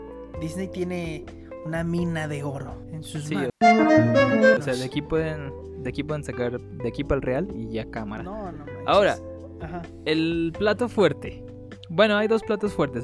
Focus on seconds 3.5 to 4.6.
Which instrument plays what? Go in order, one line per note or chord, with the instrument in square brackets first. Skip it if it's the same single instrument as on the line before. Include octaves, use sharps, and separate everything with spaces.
[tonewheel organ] A3 [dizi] F5
[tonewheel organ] D#4
[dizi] D#5
[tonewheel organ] A#2
[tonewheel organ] C4 [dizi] C#5
[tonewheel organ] A3
[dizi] C5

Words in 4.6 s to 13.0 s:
o sea, de aquí pueden de aquí pueden sacar de aquí para el real y ya cámara. No, no manches. Ahora, Ajá. el plato fuerte. Bueno, hay dos platos fuertes.